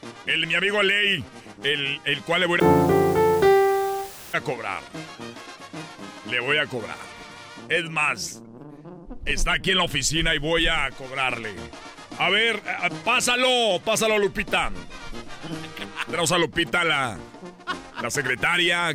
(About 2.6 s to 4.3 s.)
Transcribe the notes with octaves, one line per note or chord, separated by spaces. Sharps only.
F#2 D3 F3 A4
G4
A4
G4